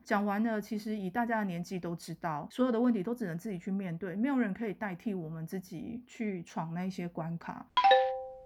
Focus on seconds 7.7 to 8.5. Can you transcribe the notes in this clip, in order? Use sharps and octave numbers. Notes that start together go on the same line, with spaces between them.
B5
G5
C5